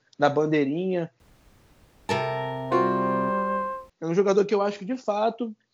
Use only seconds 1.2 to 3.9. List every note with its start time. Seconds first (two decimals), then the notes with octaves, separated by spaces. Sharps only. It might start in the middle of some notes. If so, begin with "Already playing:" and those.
2.09 C3 A#4 A5
2.71 G3 C4 F4 F#4 C5